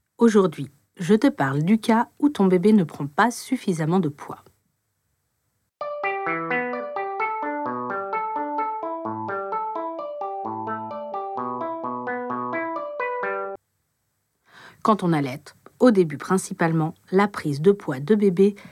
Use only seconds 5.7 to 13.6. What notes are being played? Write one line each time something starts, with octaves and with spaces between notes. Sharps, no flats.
D5
G4
E3
B3
D5
G4
A4
D4
B2
G3
A4
D4
A4
E4
A2
G3
A4
E4
D5
G4
A2
A3
D5
G4
B2
E4
B2
B3
B2
E4
D5
B4
G3